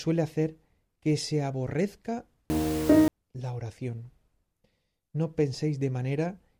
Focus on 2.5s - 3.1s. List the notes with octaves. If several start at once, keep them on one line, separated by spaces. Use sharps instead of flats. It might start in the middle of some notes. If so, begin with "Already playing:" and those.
Already playing: D#2 D#3
D#4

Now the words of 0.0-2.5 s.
suele hacer que se aborrezca